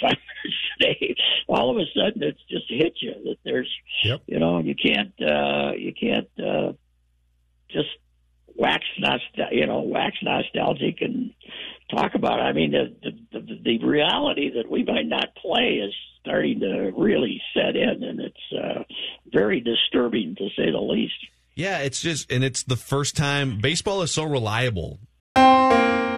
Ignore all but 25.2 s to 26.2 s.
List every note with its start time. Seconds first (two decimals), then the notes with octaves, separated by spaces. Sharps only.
25.36 C4
25.70 A#3